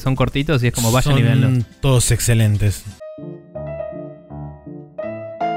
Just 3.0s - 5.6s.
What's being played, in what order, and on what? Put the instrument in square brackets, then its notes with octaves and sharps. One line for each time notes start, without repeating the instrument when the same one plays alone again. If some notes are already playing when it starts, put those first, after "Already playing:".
Already playing: [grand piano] D#5
D3 F3
D2 D#5
E5
D#5
D3 F3
D2
D3 F3
D#5
A2 E5
E3 A3 F5